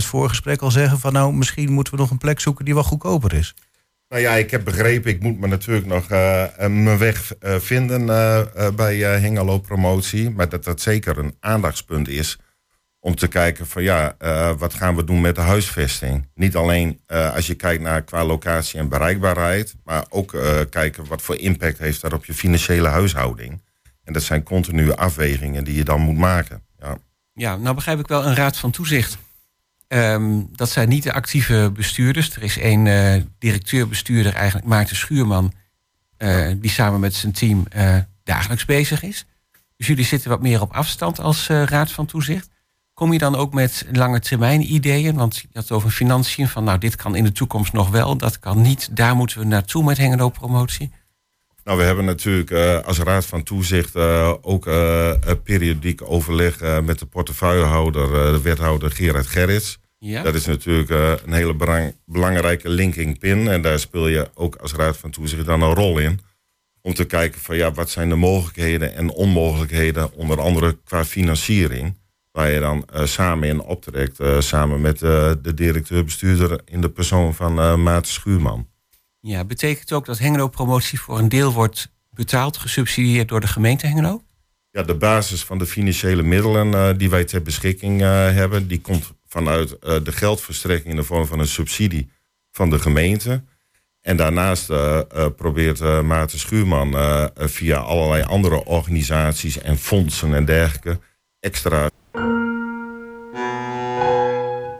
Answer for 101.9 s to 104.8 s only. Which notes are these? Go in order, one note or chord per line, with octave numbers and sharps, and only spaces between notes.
A#3 F6
B2
B4 G#5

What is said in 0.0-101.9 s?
voorgesprek al zeggen van nou, misschien moeten we nog een plek zoeken die wat goedkoper is. Nou ja, ik heb begrepen, ik moet me natuurlijk nog mijn weg uh, vinden uh, bij Hengelo Promotie. Maar dat dat zeker een aandachtspunt is om te kijken van ja, wat gaan we doen met de huisvesting. Niet alleen als je kijkt naar qua locatie en bereikbaarheid, maar ook kijken wat voor impact heeft dat op je financiële huishouding. En dat zijn continue afwegingen die je dan moet maken. Ja, ja nou begrijp ik wel een raad van toezicht Um, dat zijn niet de actieve bestuurders. Er is één uh, directeur-bestuurder, eigenlijk Maarten Schuurman, uh, die samen met zijn team uh, dagelijks bezig is. Dus jullie zitten wat meer op afstand als raad van toezicht. Kom je dan ook met lange termijn ideeën? Want je had over financiën, van nou dit kan in de toekomst nog wel, dat kan niet. Daar moeten we naartoe met Hengelo Promotie. Nou, we hebben natuurlijk uh, als Raad van Toezicht uh, ook uh, periodiek overleg met de portefeuillehouder, de wethouder Gerard Gerrits. Ja. Dat is natuurlijk een hele belang, belangrijke linking pin. En daar speel je ook als Raad van Toezicht dan een rol in. Om te kijken van ja, wat zijn de mogelijkheden en onmogelijkheden, onder andere qua financiering. Waar je dan samen in optrekt, samen met de directeur-bestuurder in de persoon van Maarten Schuurman. Ja, betekent ook dat Hengelo-promotie voor een deel wordt betaald, gesubsidieerd door de gemeente Hengelo? Ja, de basis van de financiële middelen uh, die wij ter beschikking uh, hebben, die komt vanuit uh, de geldverstrekking in de vorm van een subsidie van de gemeente. En daarnaast probeert Maarten Schuurman via allerlei andere organisaties en fondsen en dergelijke extra